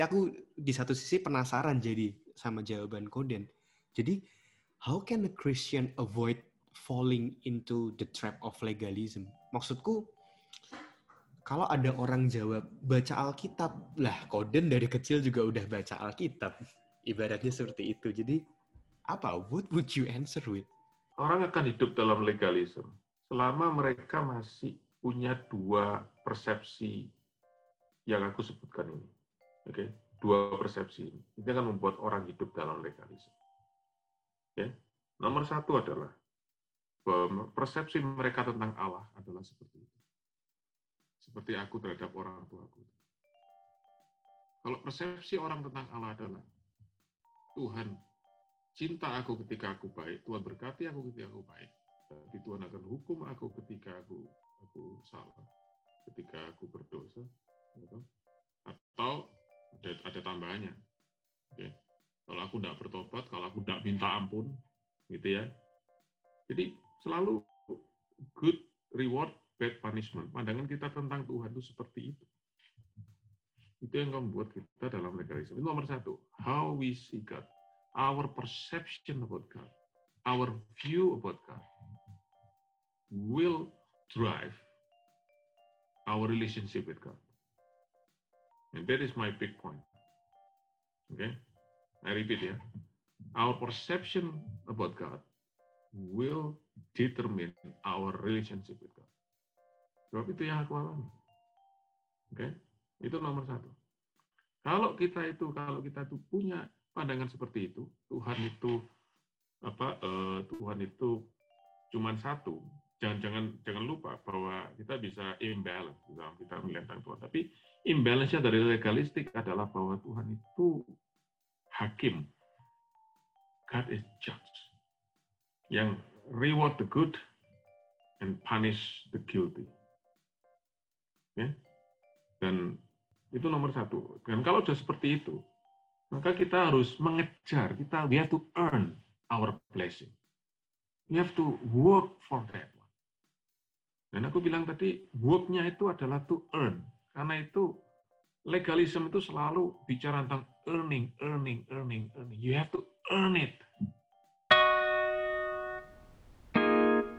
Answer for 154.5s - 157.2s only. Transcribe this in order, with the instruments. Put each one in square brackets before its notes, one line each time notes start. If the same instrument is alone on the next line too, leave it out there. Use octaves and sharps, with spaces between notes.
[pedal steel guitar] F#4 D#5 C#6
A#3 D#4 F4 G#4